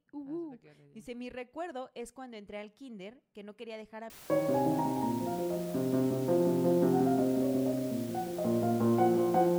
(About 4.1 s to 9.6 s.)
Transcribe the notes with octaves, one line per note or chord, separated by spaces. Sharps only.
D#3 C#5
C3
G#5
D#3
A#5
C3
G#5
A#2 A#5
F3
F5
F3
D#5
F3
C3
C3
C3
F3
C3
F3
C3
F#5
C3
F5
C3 D#5
C3
C#5
C3
D#5
C3
A#2
F3
F#5
F3
D#5
A#2
A#2 F5
A#2
F3 F#5
F3
F3 F#5